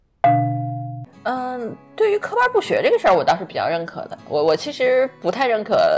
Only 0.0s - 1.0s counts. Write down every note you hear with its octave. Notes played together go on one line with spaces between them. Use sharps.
B2 D3 D4 F5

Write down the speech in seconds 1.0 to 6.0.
嗯，对于科班不学这个事儿，我倒是比较认可的。我我其实不太认可